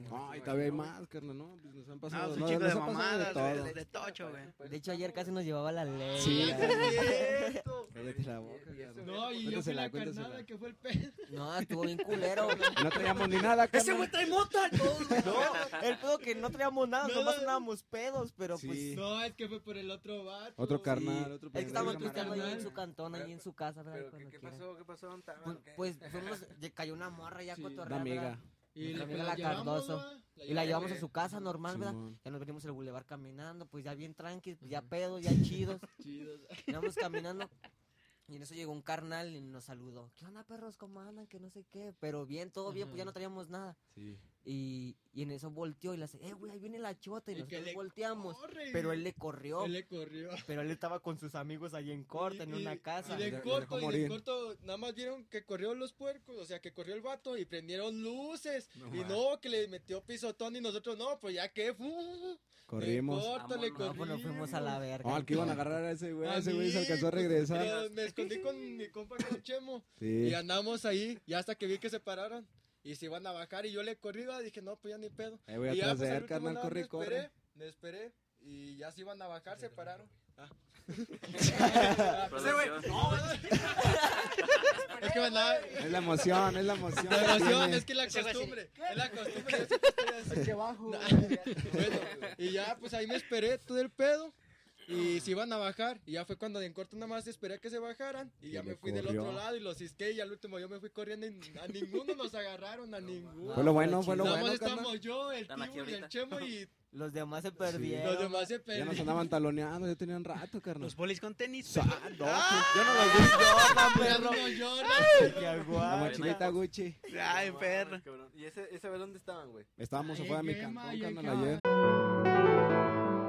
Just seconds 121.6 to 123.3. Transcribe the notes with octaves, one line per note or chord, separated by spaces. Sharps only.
F#3 B4
A2
F#3
A2
F#4
E3 G4
A4
A2 B4
A2 E4
A2
G3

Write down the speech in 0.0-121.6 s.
No, y todavía hay más, carnal, ¿no? Pues nos han No, pasado, un no, chico nos de mamadas, de todo. güey, de tocho, güey. De hecho, ayer casi nos llevaba la ley. Sí. Cállate la boca. No, y yo fui la carnada que fue el pedo. No, estuvo bien culero. No traíamos ni nada, ¡Ese carnal. güey trae mota! No, el pedo que no traíamos nada, Nada. nomás andábamos pedos, pero Sí. pues. No, es que fue por el otro vato. Otro Sí. carnal, otro Es que estábamos pisteando ahí en su cantón, ahí en su casa, ¿verdad? Pero, ¿qué, qué pasó? ¿Qué pasó? Pues, ¿Qué? pues fuimos, cayó una morra ya Sí, cotorreando. Una amiga. Y amiga la llevamos, Cardoso. ¿va? Y la llevamos a su casa normal, ¿verdad? Simón. Ya nos venimos el bulevar caminando, pues ya bien tranqui, pues ya pedos, ya chidos. Chidos. Íbamos caminando. Y en eso llegó un carnal y nos saludó. ¿Qué onda, perros? ¿Cómo andan? Que no sé qué. Pero bien, todo bien, pues ya no traíamos nada. Sí. Y, y en eso volteó y le hace, eh, güey, ahí viene la chota. Y, Y nosotros volteamos. corre, Pero él le corrió. Él le corrió. Pero él estaba con sus amigos ahí en corte, en Y- una casa. Y de corto, y de corto, nada más vieron que corrió los puercos, o sea, que corrió el vato y prendieron luces. No y no, que le metió pisotón y nosotros, no, pues ya que, fu. Corrimos. Corto, le. No, pues nos fuimos a la verga. No, al que iban a agarrar a ese güey, A ese güey se alcanzó a regresar. pero me escondí con mi compa con Chemo. Sí. Y andamos ahí, y hasta que vi que se pararon. Y se iban a bajar y yo le corrí, dije, no, pues ya ni pedo. Ahí voy y ya, atrás pues, carnal, corre, me corre. esperé, Me esperé. Y ya se iban a bajar, se pararon. Ah. Es que me andaba... Es la emoción, es la emoción. La que emoción, es que la costumbre. Es la costumbre. así. Aquí abajo. Bueno, y ya, pues ahí me esperé todo el pedo. Y se iban a bajar. Y ya fue cuando en corto nada más esperé a que se bajaran. Y, Y ya me fui del otro lado y los cisqué. Y al último yo me fui corriendo y a ninguno nos agarraron, a ninguno. Fue lo bueno, fue lo Nada bueno, más carnal. estamos yo, el y el. Chemo y Los demás se los perdieron. demás se Ya nos perdieron. andaban taloneando, ya tenían rato, carnal. Los polis con tenis. Sa- perro. no, yo no los vi. Perro, yo, no. La mochilita Gucci. Ay, perro. ¿Y ese, esa vez dónde estaban, güey? Estábamos afuera de mi cantón, carnal, ayer.